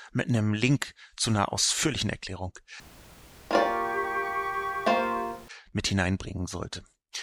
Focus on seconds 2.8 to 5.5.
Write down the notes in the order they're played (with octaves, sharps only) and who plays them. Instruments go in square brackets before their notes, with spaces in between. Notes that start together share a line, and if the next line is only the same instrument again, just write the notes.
[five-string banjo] A#3 F4 D5 [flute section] G4 C#6
[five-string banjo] A#3 F4 C5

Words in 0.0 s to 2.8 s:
mit einem Link zu einer ausführlichen Erklärung